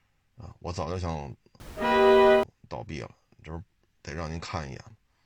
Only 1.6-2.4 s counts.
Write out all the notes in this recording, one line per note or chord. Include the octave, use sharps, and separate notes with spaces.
A#3 G4 B4 D#5